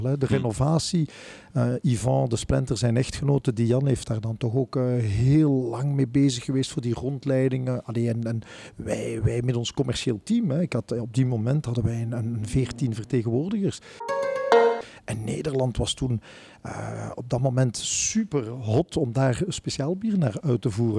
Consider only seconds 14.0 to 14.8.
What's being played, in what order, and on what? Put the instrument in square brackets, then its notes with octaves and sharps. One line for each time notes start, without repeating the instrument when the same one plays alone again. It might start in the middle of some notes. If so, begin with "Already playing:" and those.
Already playing: [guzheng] G#4 A#4
C#5
C5
C#5
[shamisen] A#3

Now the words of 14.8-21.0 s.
En Nederland was toen uh, op dat moment super hot om daar speciaal bier naar uit te voeren.